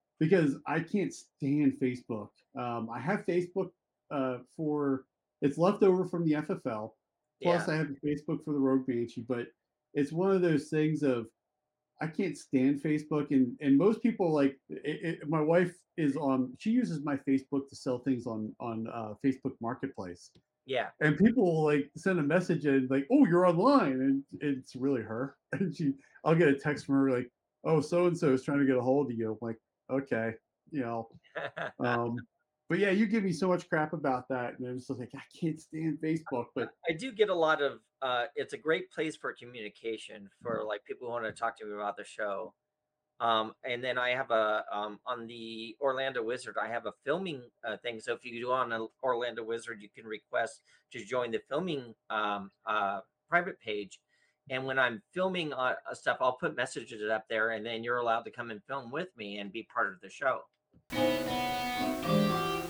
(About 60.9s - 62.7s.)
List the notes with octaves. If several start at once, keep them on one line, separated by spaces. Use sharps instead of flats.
C#3 B3 D#4 E4 C5 G#5
B3 B4
C4 D#4 F#4 E5
E3 G#3 D4 E4 G4 C5 F5
E3 F3 F#4 C#6